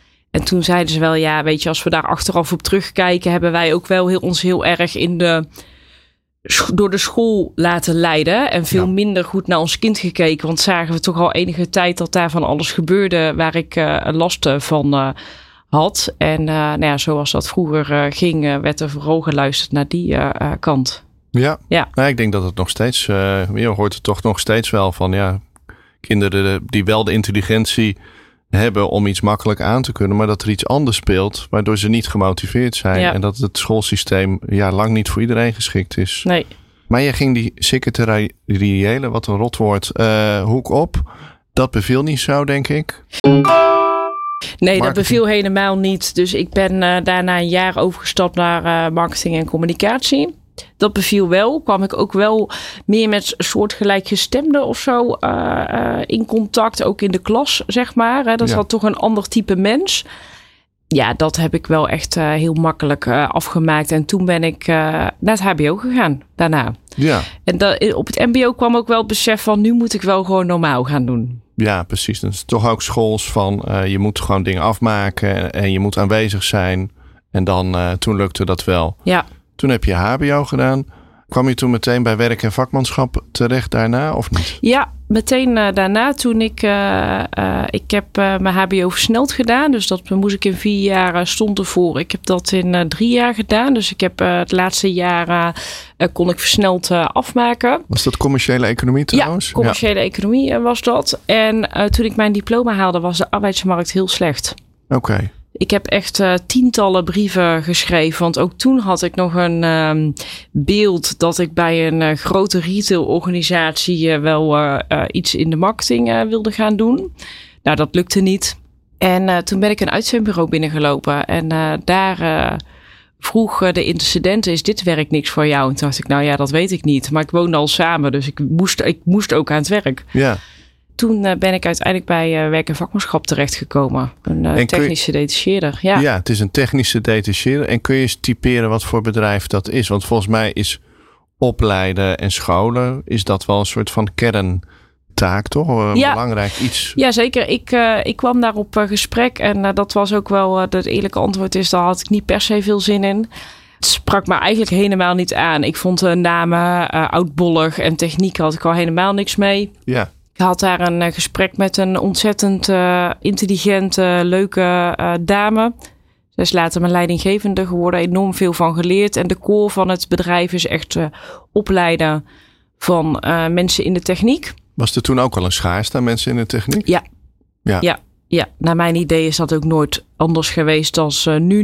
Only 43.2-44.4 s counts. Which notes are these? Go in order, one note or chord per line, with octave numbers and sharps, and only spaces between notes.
D3 C#4 G#4
E4 G4 D6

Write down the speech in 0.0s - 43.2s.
En toen zeiden ze wel, ja, weet je, als we daar achteraf op terugkijken, hebben wij ook wel heel, ons heel erg in de, door de school laten leiden. En veel Ja. minder goed naar ons kind gekeken. Want zagen we toch al enige tijd dat daar van alles gebeurde waar ik eh last van eh, had. En nou ja, zoals dat vroeger ging, werd er vooral geluisterd naar die kant. Ja, ja. Nou, ik denk dat het nog steeds, je hoort het toch nog steeds wel van ja, kinderen die wel de intelligentie hebben om iets makkelijk aan te kunnen, maar dat er iets anders speelt, waardoor ze niet gemotiveerd zijn. En dat het schoolsysteem ja, lang niet voor iedereen geschikt is. Nee. Maar je ging die secretariële, wat een rotwoord, uh, hoek op. Dat beviel niet zo, denk ik.